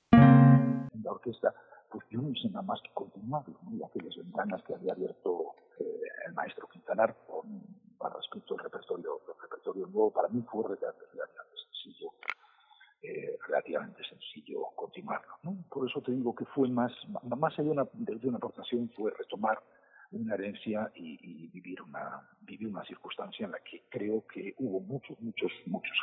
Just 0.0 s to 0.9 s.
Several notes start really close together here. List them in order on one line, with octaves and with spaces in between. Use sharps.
A#3 C#3 C4